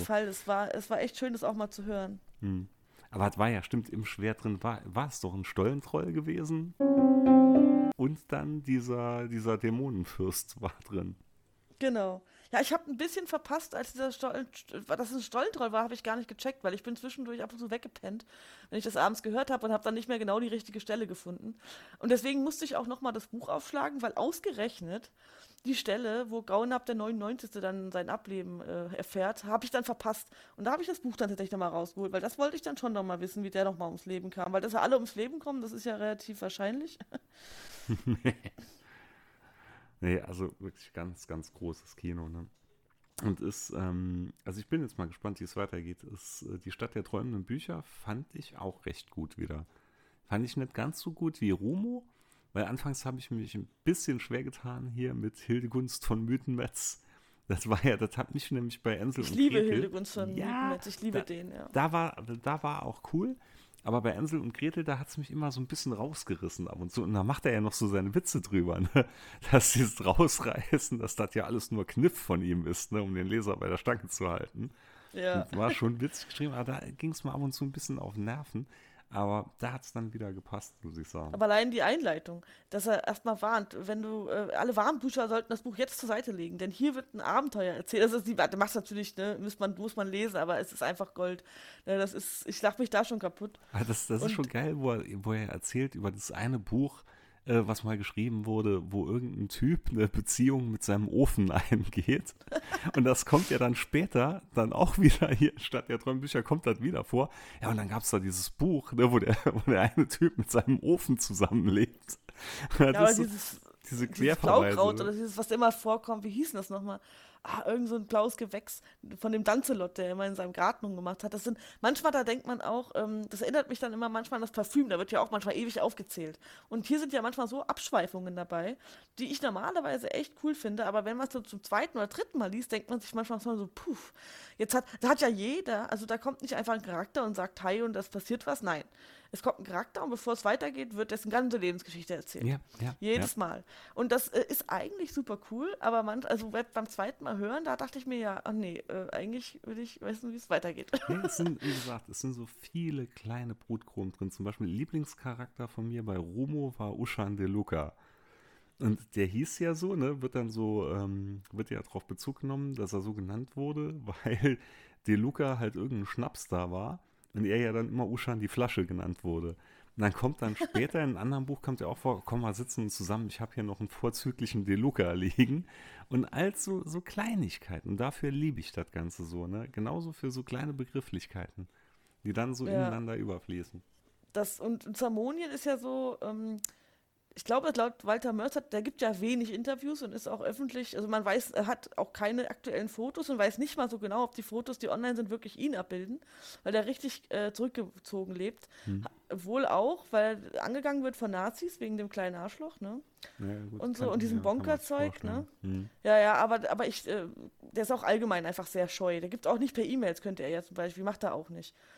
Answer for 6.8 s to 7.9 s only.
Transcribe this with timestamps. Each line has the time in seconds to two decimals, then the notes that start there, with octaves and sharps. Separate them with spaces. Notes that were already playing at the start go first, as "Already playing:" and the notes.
Already playing: C4 C#4
6.97 C4
7.26 C4
7.55 D4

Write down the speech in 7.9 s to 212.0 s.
und dann dieser, dieser Dämonenfürst war drin. Genau. Ja, ich habe ein bisschen verpasst, als dieser Stollen, dass es ein Stollentroll war, habe ich gar nicht gecheckt, weil ich bin zwischendurch ab und zu weggepennt, wenn ich das abends gehört habe und habe dann nicht mehr genau die richtige Stelle gefunden. Und deswegen musste ich auch nochmal das Buch aufschlagen, weil ausgerechnet die Stelle, wo Gaunab der 99. dann sein Ableben äh, erfährt, habe ich dann verpasst. Und da habe ich das Buch dann tatsächlich nochmal rausgeholt, weil das wollte ich dann schon nochmal wissen, wie der nochmal ums Leben kam. Weil dass er alle ums Leben kommen, das ist ja relativ wahrscheinlich. Nee, also wirklich ganz, ganz großes Kino, ne? Und ist, ähm, also ich bin jetzt mal gespannt, wie es weitergeht. Ist, äh, die Stadt der träumenden Bücher fand ich auch recht gut wieder. Fand ich nicht ganz so gut wie Rumo, weil anfangs habe ich mich ein bisschen schwer getan hier mit Hildegunst von Mythenmetz. Das war ja, das hat mich nämlich bei Ensel Ich und liebe Gretel- Hildegunst von ja, ich liebe da, den, ja. Da war, da war auch cool. Aber bei Ensel und Gretel, da hat es mich immer so ein bisschen rausgerissen ab und zu. Und da macht er ja noch so seine Witze drüber, ne? dass dieses Rausreißen, dass das ja alles nur Kniff von ihm ist, ne? um den Leser bei der Stange zu halten. Ja. Das war schon witzig geschrieben, aber da ging es mal ab und zu ein bisschen auf Nerven. Aber da hat es dann wieder gepasst, muss ich sagen. Aber allein die Einleitung, dass er erstmal warnt, wenn du, äh, alle Warmbücher sollten das Buch jetzt zur Seite legen, denn hier wird ein Abenteuer erzählt. Das ist die, du machst natürlich, ne, muss man, muss man lesen, aber es ist einfach Gold. Ne, das ist, ich lach mich da schon kaputt. Aber das, das ist schon geil, wo er, wo er erzählt über das eine Buch, äh, was mal geschrieben wurde, wo irgendein Typ eine Beziehung mit seinem Ofen eingeht. Und das kommt ja dann später, dann auch wieder hier, statt der Träumbücher kommt das wieder vor. Ja, und dann gab es da dieses Buch, ne, wo, der, wo der eine Typ mit seinem Ofen zusammenlebt. Das Ja, aber dieses, diese Querverweise. Blaukraut oder dieses, was immer vorkommt, wie hieß denn das nochmal? Ah, irgend so ein blaues Gewächs von dem Danzelot, der immer in seinem Garten rumgemacht hat. Das sind, manchmal, da denkt man auch, ähm, das erinnert mich dann immer manchmal an das Parfüm, da wird ja auch manchmal ewig aufgezählt. Und hier sind ja manchmal so Abschweifungen dabei, die ich normalerweise echt cool finde, aber wenn man es so zum zweiten oder dritten Mal liest, denkt man sich manchmal so, puff, jetzt hat, da hat ja jeder, also da kommt nicht einfach ein Charakter und sagt Hi und das passiert was, nein. Es kommt ein Charakter und bevor es weitergeht, wird dessen ganze Lebensgeschichte erzählt. Ja, ja, Jedes ja. Mal. Und das äh, ist eigentlich super cool, aber man, also beim zweiten Mal hören, da dachte ich mir ja, ach nee, äh, eigentlich will ich wissen, wie es weitergeht. Ja, es sind, wie gesagt, es sind so viele kleine Brotkrumen drin. Zum Beispiel Lieblingscharakter von mir bei Rumo war Ushan De Luca. Und der hieß ja so, ne, wird dann so, ähm, wird ja darauf Bezug genommen, dass er so genannt wurde, weil De Luca halt irgendein Schnaps da war und er ja dann immer Ushan die Flasche genannt wurde. Und dann kommt dann später in einem anderen Buch, kommt ja auch vor, komm mal sitzen zusammen, ich habe hier noch einen vorzüglichen De Luca liegen. Und als so, so Kleinigkeiten, und dafür liebe ich das Ganze so, ne? Genauso für so kleine Begrifflichkeiten, die dann so Ja. ineinander überfließen. Das, und Zamonien ist ja so, ähm, ich glaube, laut Walter Mörzer, der gibt ja wenig Interviews und ist auch öffentlich, also man weiß, er hat auch keine aktuellen Fotos und weiß nicht mal so genau, ob die Fotos, die online sind, wirklich ihn abbilden, weil der richtig äh, zurückgezogen lebt. Hm. Wohl auch, weil er angegangen wird von Nazis wegen dem kleinen Arschloch, ne? Ja, gut, Und so, und diesem ja, Bonkerzeug, ne? Hm. Ja, ja, aber, aber ich, äh, der ist auch allgemein einfach sehr scheu. Der gibt auch nicht per E-Mails, könnte er ja zum Beispiel, macht er auch nicht.